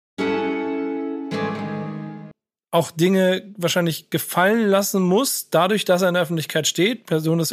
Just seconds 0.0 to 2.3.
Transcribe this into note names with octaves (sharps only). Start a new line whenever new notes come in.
C#4 E4 G#4 A4 F#5 A5
E3 G#3 A3 C4 G#4 D5
D#3 G#3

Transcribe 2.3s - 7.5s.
auch Dinge wahrscheinlich gefallen lassen muss, dadurch, dass er in der Öffentlichkeit steht, Person des